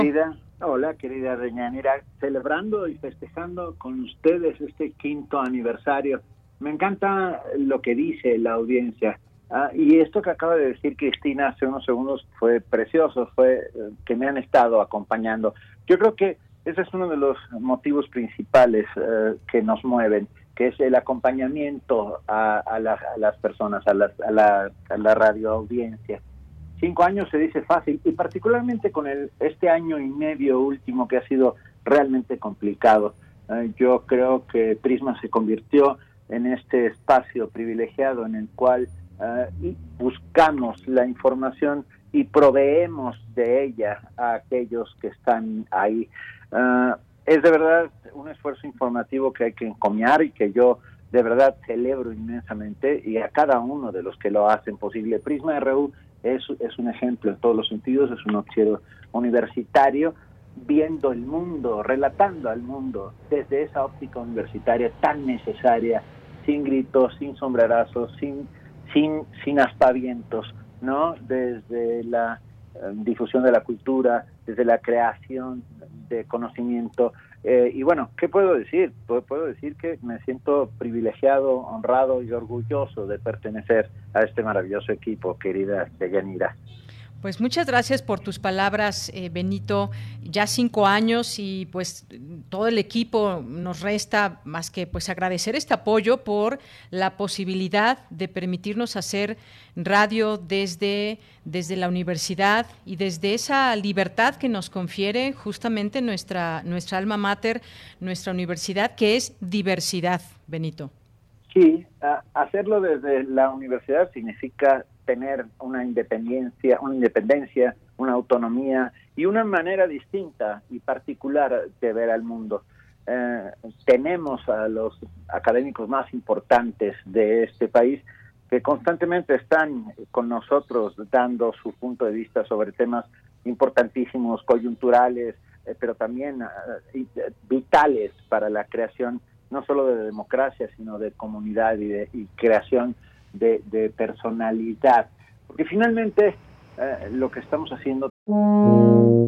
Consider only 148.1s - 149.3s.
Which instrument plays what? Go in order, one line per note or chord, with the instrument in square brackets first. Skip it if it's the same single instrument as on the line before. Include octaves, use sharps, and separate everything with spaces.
[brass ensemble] G#3
[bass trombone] A#2